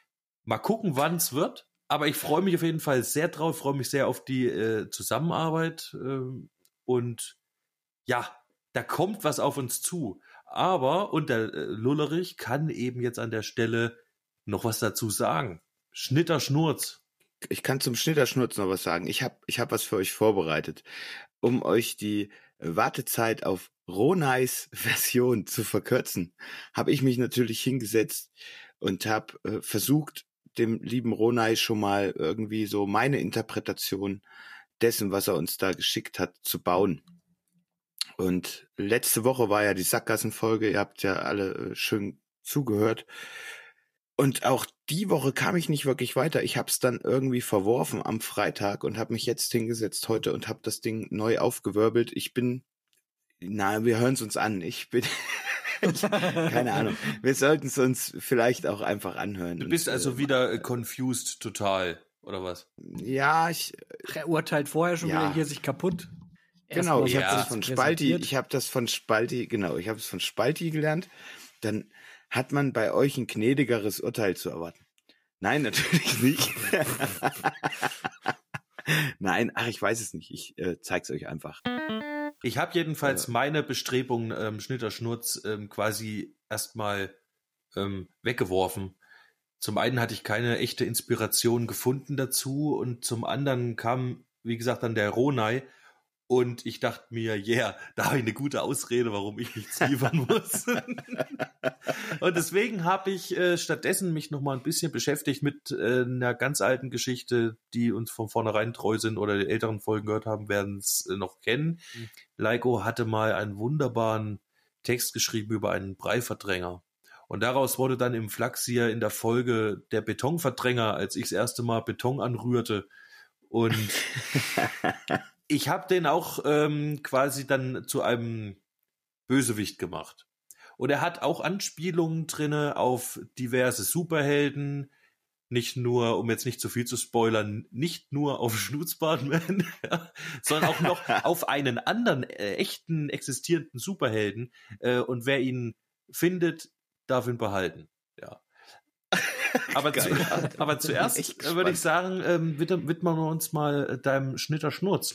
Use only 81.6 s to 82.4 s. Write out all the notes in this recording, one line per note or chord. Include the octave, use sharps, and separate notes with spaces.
B3
D#4
A3
D4